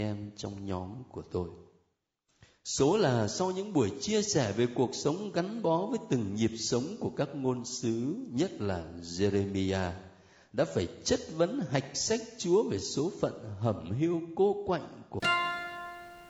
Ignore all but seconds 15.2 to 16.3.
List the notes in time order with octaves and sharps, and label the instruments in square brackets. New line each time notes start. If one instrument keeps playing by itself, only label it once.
[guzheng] F4 F5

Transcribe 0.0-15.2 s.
em trong nhóm của tôi. Số là sau những buổi chia sẻ về cuộc sống gắn bó với từng nhịp sống của các ngôn sứ, nhất là Jeremiah, đã phải chất vấn hạch sách Chúa về số phận hẩm hiu cô quạnh của